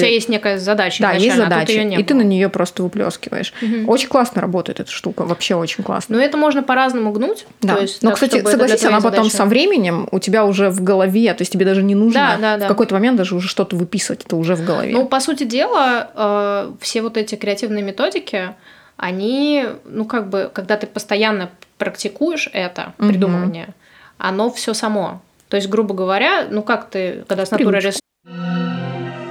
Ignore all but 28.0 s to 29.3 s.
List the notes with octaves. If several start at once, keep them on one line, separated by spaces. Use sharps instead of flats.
F3 B3 A#5 E6 F#6
C3 F4 G5
D#5 E5 A#5